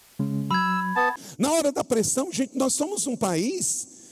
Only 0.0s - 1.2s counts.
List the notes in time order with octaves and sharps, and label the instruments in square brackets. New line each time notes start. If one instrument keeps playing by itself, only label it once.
[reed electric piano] C#3 G#3 C#4
[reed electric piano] F#3 [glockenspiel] B5 G#6 [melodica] E6
[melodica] B3 A5